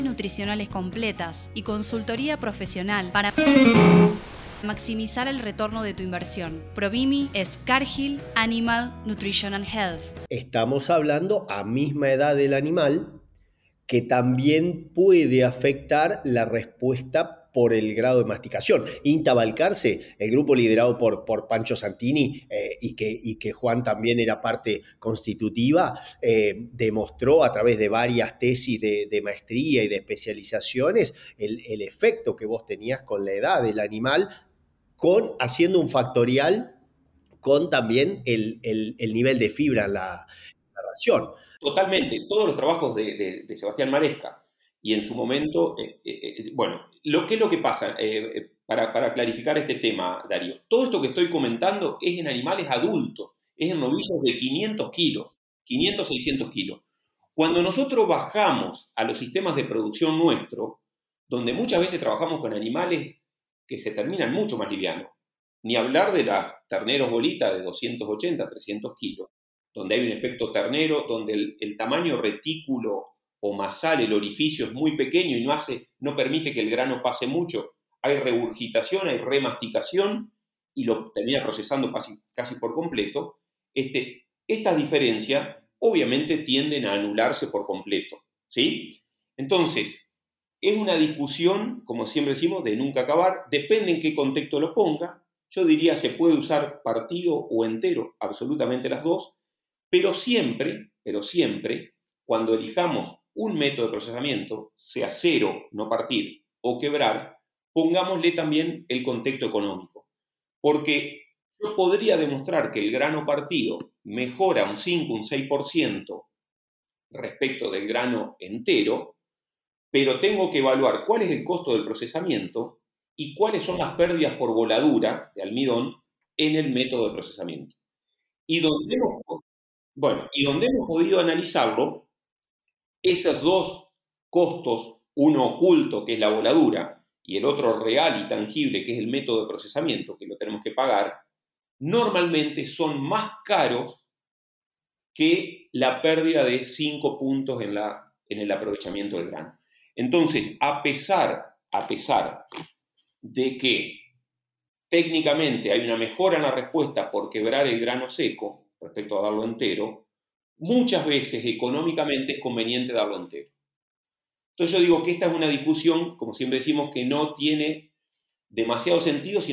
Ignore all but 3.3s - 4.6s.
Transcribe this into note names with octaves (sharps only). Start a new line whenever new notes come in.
D#4
C#4
C4
A#3
F2 C3 D#3 F3 G#3